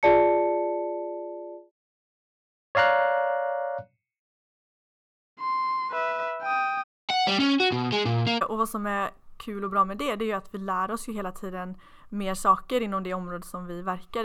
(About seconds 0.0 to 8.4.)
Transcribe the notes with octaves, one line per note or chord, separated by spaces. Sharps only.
F4 G#4 D5 A5 C#7
C#5 D5 F5 A#5 F#6
C6
B4 E5
G5 D#6
F#5
G3
C#4
F#4
B2
G#3
A#2
A#3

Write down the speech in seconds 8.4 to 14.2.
och vad som är kul och bra med det, det är ju att vi lär oss ju hela tiden mer saker inom det område som vi verkar